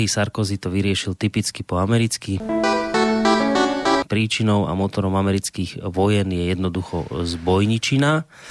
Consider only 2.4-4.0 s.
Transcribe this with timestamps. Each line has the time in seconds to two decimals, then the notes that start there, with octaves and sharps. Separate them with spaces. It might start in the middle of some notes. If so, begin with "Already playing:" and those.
Already playing: A3
2.49 E4
2.63 G4 B4
2.94 A3 F#4 A4
3.25 E4 G4
3.40 C#4
3.55 D4 F#4
3.85 C#4 E4 G4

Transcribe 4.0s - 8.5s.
Príčinou a motorom amerických vojen je jednoducho zbojničina.